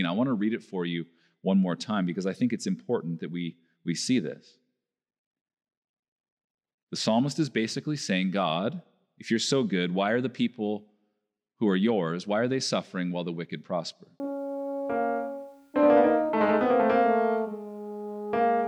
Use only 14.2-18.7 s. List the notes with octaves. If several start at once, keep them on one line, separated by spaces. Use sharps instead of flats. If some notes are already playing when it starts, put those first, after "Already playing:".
Already playing: C#4
A#3
C4 D4
B3
A#3
B3
A#3 D#4
A3 D#4
G#3
A3
B3 C4
A#3
A3
A#3
A3
G#3
A#3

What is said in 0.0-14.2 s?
I want to read it for you one more time because I think it's important that we, we see this. The psalmist is basically saying, God, if you're so good, why are the people who are yours, why are they suffering while the wicked prosper?